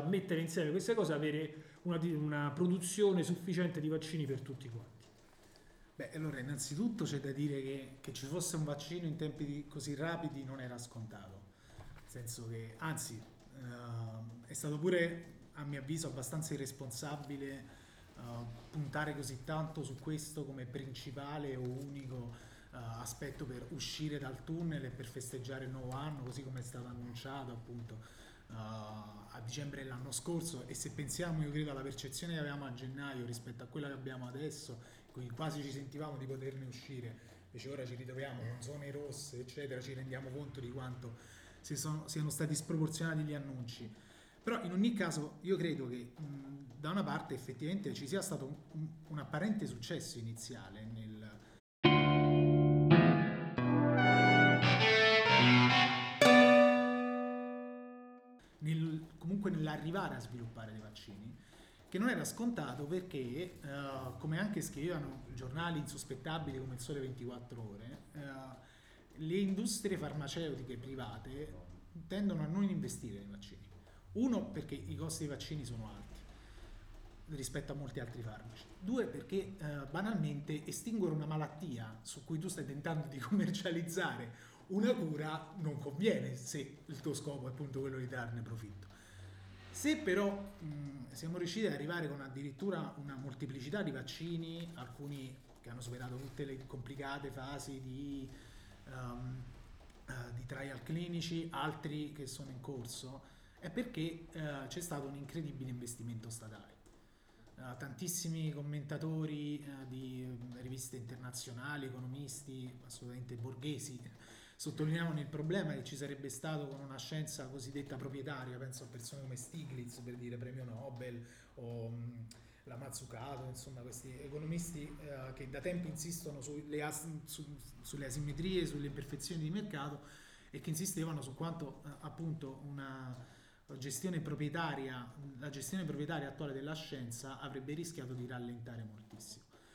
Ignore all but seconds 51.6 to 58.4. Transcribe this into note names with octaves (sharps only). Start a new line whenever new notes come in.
D2 F4 F#5 C6
E3 F3 G#3 B3
B2 E3 D4
G#2 G3 F#5
B1 G4
A3
C2 A#4
B2
C4 F#4
B3 D5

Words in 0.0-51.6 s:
mettere insieme queste cose, avere una, una produzione sufficiente di vaccini per tutti quanti. Beh, allora innanzitutto c'è da dire che, che ci fosse un vaccino in tempi di, così rapidi non era scontato, nel senso che, anzi, uh, è stato pure, a mio avviso, abbastanza irresponsabile uh, puntare così tanto su questo come principale o unico aspetto per uscire dal tunnel e per festeggiare il nuovo anno, così come è stato annunciato appunto uh, a dicembre dell'anno scorso. E se pensiamo, io credo, alla percezione che avevamo a gennaio rispetto a quella che abbiamo adesso, quindi quasi ci sentivamo di poterne uscire, invece ora ci ritroviamo con zone rosse, eccetera, ci rendiamo conto di quanto si sono, siano stati sproporzionati gli annunci. Però in ogni caso io credo che mh, da una parte effettivamente ci sia stato un, un apparente successo iniziale nel,